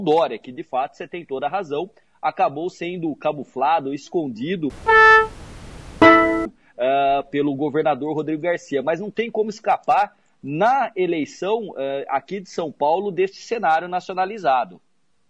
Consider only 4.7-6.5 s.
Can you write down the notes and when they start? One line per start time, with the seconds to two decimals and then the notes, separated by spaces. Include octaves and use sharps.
4.88 A4
6.02 E4 A4 E5 B5